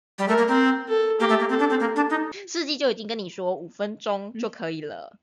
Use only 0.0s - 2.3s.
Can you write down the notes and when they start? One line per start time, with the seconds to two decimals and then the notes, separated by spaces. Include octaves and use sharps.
0.19 G3
0.28 A3 A#4
0.38 A#3
0.48 C4
0.89 A4
1.20 A#3 G4
1.29 A3
1.40 A#3
1.49 C4 A4
1.59 D4
1.70 C4
1.80 A#3
1.96 D4
2.10 D#4